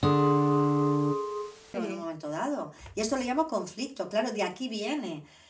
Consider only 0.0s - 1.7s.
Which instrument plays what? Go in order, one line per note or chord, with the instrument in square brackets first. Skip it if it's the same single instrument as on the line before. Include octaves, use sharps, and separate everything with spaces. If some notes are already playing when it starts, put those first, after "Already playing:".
[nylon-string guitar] D3 [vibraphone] G#4 C6 D#6